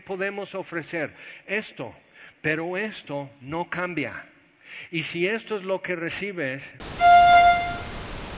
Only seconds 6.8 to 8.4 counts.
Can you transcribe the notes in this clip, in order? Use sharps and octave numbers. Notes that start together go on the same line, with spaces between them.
F5